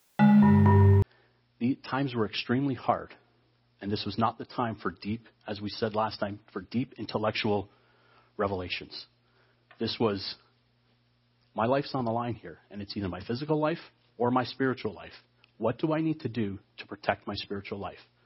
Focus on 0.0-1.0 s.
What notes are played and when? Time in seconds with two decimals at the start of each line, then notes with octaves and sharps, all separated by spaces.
0.19 D3 G#3
0.42 G2
0.66 G2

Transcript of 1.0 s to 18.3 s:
The times were extremely hard, and this was not the time for deep, as we said last time, for deep intellectual revelations. This was, my life's on the line here, and it's either my physical life or my spiritual life. What do I need to do to protect my spiritual life?